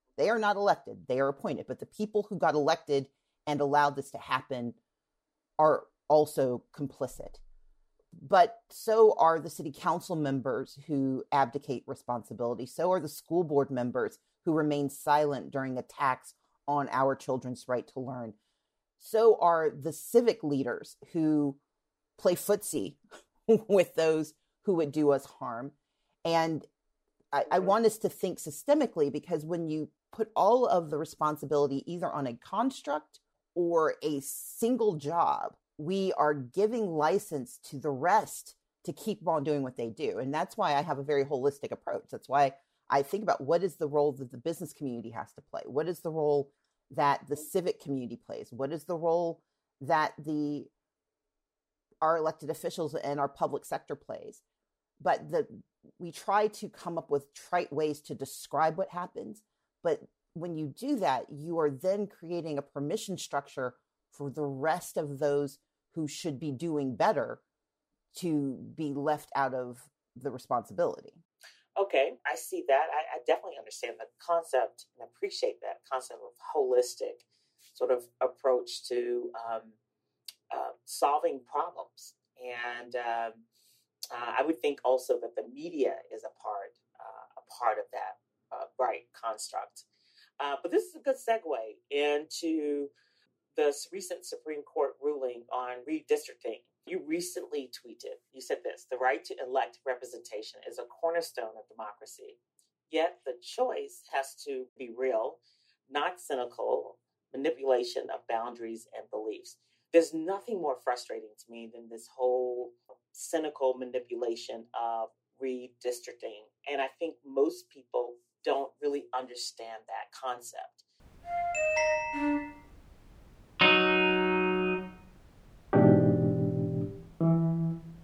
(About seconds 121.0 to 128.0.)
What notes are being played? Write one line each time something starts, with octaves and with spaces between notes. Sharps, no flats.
F5
D#5 E7
A#5 B6 C7
D4
F#3 D#4
G#2 B2 E3 D4 G4
E3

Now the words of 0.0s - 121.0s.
They are not elected, they are appointed, but the people who got elected and allowed this to happen are also complicit but so are the city council members who abdicate responsibility. So are the school board members who remain silent during attacks on our children's right to learn. So are the civic leaders who play footsie with those who would do us harm. And I, I want us to think systemically because when you put all of the responsibility either on a construct or a single job, we are giving license to the rest to keep on doing what they do. And that's why I have a very holistic approach. That's why I think about what is the role that the business community has to play? What is the role that the civic community plays? What is the role that the our elected officials and our public sector plays? But the we try to come up with trite ways to describe what happens, but when you do that, you are then creating a permission structure for the rest of those who should be doing better to be left out of the responsibility. Okay, I see that. I, I, definitely understand the concept and appreciate that concept of holistic sort of approach to um, uh, solving problems. And um, uh, I would think also that the media is a part uh, a part of that uh, right construct. Uh, but this is a good segue into this recent Supreme Court ruling on redistricting. You recently tweeted, you said this the right to elect representation is a cornerstone of democracy. Yet the choice has to be real, not cynical manipulation of boundaries and beliefs. There's nothing more frustrating to me than this whole cynical manipulation of redistricting. And I think most people don't really understand that concept.